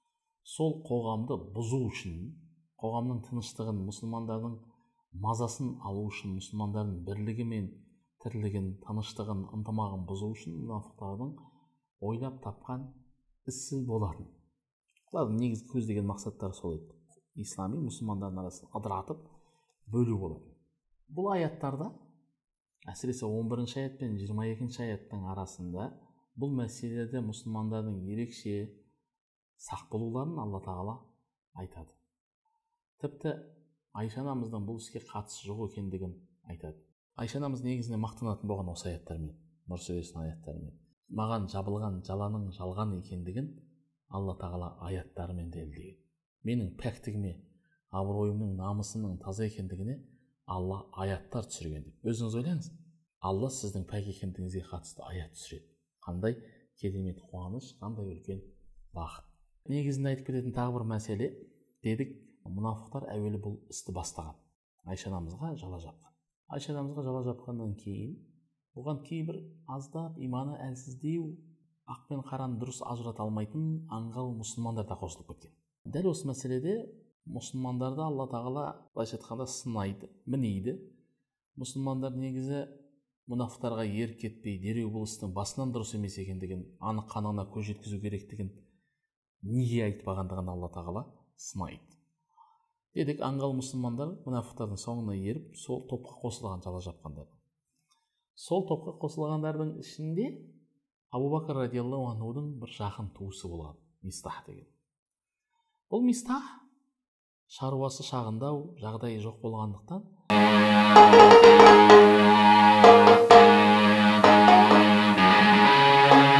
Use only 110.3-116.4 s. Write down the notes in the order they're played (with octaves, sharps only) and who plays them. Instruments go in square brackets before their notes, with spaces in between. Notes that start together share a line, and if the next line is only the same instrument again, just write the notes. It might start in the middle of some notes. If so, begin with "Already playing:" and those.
Already playing: [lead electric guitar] G#2
[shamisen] G#4
A#4
G#4
A#4
[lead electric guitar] G#2 [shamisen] A#4
[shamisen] A#4
G#4
G#3
A#3
A#3
[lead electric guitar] G#2 [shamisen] A#3
[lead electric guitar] G#2 [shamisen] D#4
[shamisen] F#4
D#4
[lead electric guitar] F#2
G#2
G#2
G#2
C#3
[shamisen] C#4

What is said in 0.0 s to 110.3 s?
Сол қоғамды бұзу үшін қоғамның тыныштығын мұсылмандардың мазасын алу үшін мұсылмандардың бірлігі мен тірлігін тыныштығын ынтымағын бұзу үшін мұнафықтардың ойлап тапқан ісі болатын. Олардың негізгі көздеген мақсаттары сол еді. Ислами мұсылмандардың арасын ыдыратып бөлу болатын бұл аяттарда әсіресе 11 бірінші аят пен жиырма екінші аяттың арасында бұл мәселелерде мұсылмандардың ерекше сақ болуларын алла тағала айтады. Тіпті айша анамыздың бұл іске қатысы жоқ екендігін айтады. Айша анамыз негізінен мақтанатын болған осы аяттармен нұр сүресінің аяттарымен. Маған жабылған жаланың жалған екендігін алла тағала аяттарымен дәлелдеген менің пәктігіме абыройымның намысымның таза екендігіне алла аяттар түсірген деп. Өзіңіз ойлаңыз алла сіздің пәк екендігіңізге қатысты аят түсіреді. Қандай керемет қуаныш қандай үлкен бақыт. Негізінде айтып кететін тағы бір мәселе дедік мұнафықтар әуелі бұл істі бастаған. Айша анамызға жала жапқан. Айша анамызға жала жапқаннан кейін бұған кейбір аздап иманы әлсіздеу ақ пен қараны дұрыс ажырата алмайтын аңғал мұсылмандар да қосылып кеткен дәл осы мәселеде мұсылмандарды алла тағала былайша айтқанда сынайды мінейді мұсылмандар негізі мұнафықтарға еріп кетпей дереу бұл істің басынан дұрыс емес екендігін анық қанығына көз жеткізу керектігін неге айтпағандығын алла тағала сынайды дедік аңғал мұсылмандар мұнафықтардың соңына еріп сол топқа қосылған жала жапқандар. Сол топқа қосылғандардың ішінде абу бәкір радиаллаху анхудың бір жақын туысы болған мистах деген. Бұл мистах шаруасы шағындау жағдайы жоқ болғандықтан